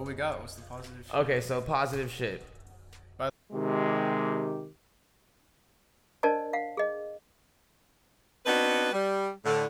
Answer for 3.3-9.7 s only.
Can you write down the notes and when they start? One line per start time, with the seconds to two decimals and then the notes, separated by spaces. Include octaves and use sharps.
3.53 C3 D#3 G#3 G4
6.23 D4 A#4 C5 D5 D#5 A5
6.53 F5 F#5
6.77 G#4 D#5
8.46 B3 C4 D4 D#4 F#4 B4
8.92 G3
9.45 A2 D3